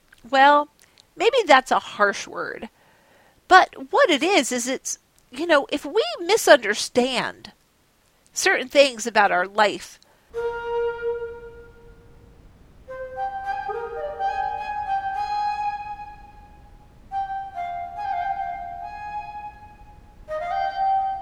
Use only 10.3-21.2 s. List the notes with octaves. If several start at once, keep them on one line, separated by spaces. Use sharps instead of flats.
A#4
C5
G5
G5
G#5
G5
G#4
A#4
D#5
D5
G5
G#5
G#5
G5
G#5
G5
F5
G#5
G5
F5
G5
F5
G#5
D#5
F5
G5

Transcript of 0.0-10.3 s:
Well, maybe that's a harsh word. But what it is, is it's, you know, if we misunderstand certain things about our life,